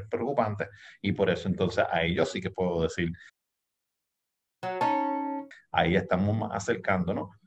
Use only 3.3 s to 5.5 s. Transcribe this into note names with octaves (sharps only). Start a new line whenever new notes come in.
F#3
C#4 D#4 A5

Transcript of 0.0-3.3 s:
preocupante. Y por eso entonces a ellos sí que puedo decir,